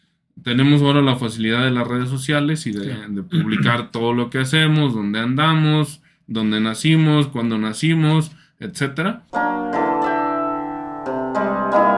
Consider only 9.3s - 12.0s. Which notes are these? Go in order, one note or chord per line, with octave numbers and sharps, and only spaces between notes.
F#3 A#3 D4
D3 E3 A4
D5 E5 G5
C3
G3 G#3
G3 A#3 D#4 E4